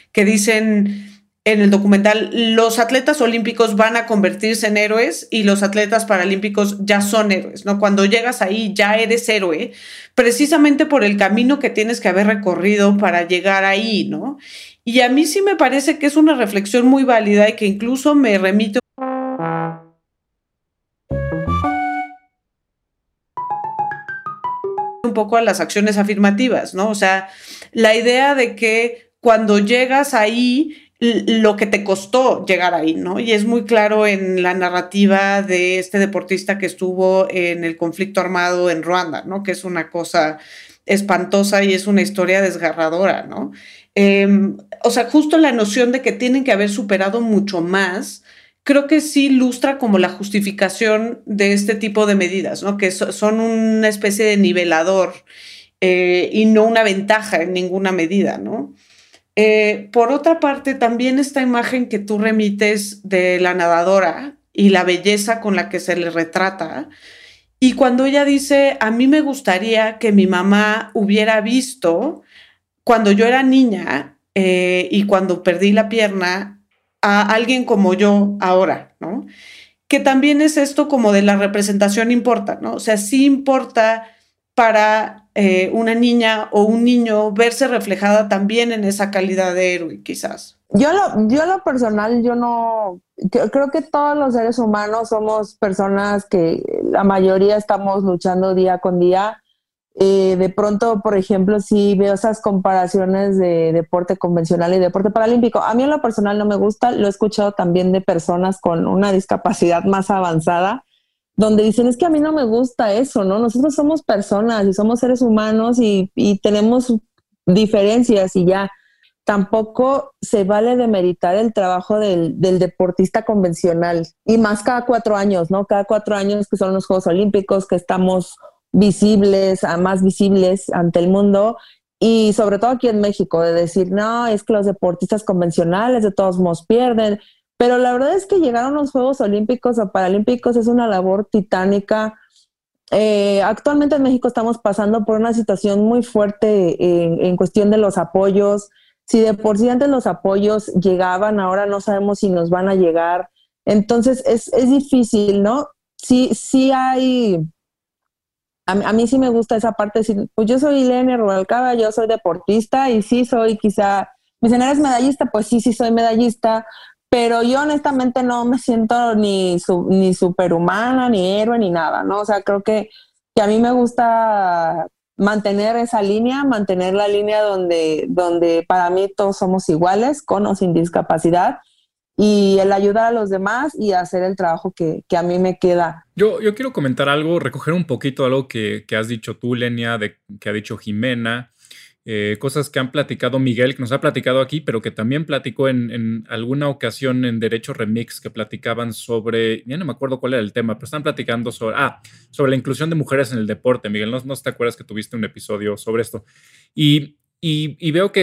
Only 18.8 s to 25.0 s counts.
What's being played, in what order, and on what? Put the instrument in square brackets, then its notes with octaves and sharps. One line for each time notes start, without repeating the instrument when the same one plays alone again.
[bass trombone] C4
E3
[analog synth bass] C#2 [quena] C#5
[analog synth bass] E3
[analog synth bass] F2 [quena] D6
[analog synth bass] D4 [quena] F#5
[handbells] B5
G#5
A5
G#5
G#6
G6
D#6
B5
G4
G#5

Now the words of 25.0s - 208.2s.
un poco a las acciones afirmativas, ¿no? O sea, la idea de que cuando llegas ahí, lo que te costó llegar ahí, ¿no? Y es muy claro en la narrativa de este deportista que estuvo en el conflicto armado en Ruanda, ¿no? Que es una cosa espantosa y es una historia desgarradora, ¿no? Em, o sea, justo la noción de que tienen que haber superado mucho más, creo que sí ilustra como la justificación de este tipo de medidas, ¿no? Que son una especie de nivelador eh, y no una ventaja en ninguna medida, ¿no? Eh, por otra parte, también esta imagen que tú remites de la nadadora y la belleza con la que se le retrata. Y cuando ella dice, a mí me gustaría que mi mamá hubiera visto cuando yo era niña eh, y cuando perdí la pierna a alguien como yo ahora, ¿no? Que también es esto como de la representación importa, ¿no? O sea, sí importa para eh, una niña o un niño verse reflejada también en esa calidad de héroe, quizás. Yo lo, yo lo personal, yo no, creo que todos los seres humanos somos personas que la mayoría estamos luchando día con día. Eh, de pronto, por ejemplo, si veo esas comparaciones de deporte convencional y deporte paralímpico, a mí en lo personal no me gusta, lo he escuchado también de personas con una discapacidad más avanzada donde dicen es que a mí no me gusta eso, ¿no? Nosotros somos personas y somos seres humanos y, tenemos diferencias y ya tampoco se vale demeritar el trabajo del, del, deportista convencional y más cada cuatro años, ¿no? Cada cuatro años que son los Juegos Olímpicos, que estamos visibles, más visibles ante el mundo y sobre todo aquí en México, de decir, no, es que los deportistas convencionales de todos modos pierden, pero la verdad es que llegar a los Juegos Olímpicos o Paralímpicos es una labor titánica. Eh, actualmente en México estamos pasando por una situación muy fuerte en, cuestión de los apoyos. Si de por sí antes los apoyos llegaban, ahora no sabemos si nos van a llegar. Entonces es, es difícil, ¿no? Sí, sí hay... A, mí sí me gusta esa parte de decir, pues yo soy Ilenia Rubalcaba, yo soy deportista y sí soy quizá, mi eres medallista, pues sí, sí soy medallista, pero yo honestamente no me siento ni, ni superhumana, ni héroe, ni nada, ¿no? O sea, creo que, que a mí me gusta mantener esa línea, mantener la línea donde, donde para mí todos somos iguales, con o sin discapacidad, y el ayudar a los demás y hacer el trabajo que, que a mí me queda. Yo, yo quiero comentar algo, recoger un poquito algo que, que has dicho tú, Lenia, de, que ha dicho Jimena, eh, cosas que han platicado Miguel, que nos ha platicado aquí, pero que también platicó en, alguna ocasión en Derecho Remix, que platicaban sobre, ya no me acuerdo cuál era el tema, pero están platicando sobre, ah, sobre la inclusión de mujeres en el deporte, Miguel, no, no te acuerdas que tuviste un episodio sobre esto. Y, y, veo que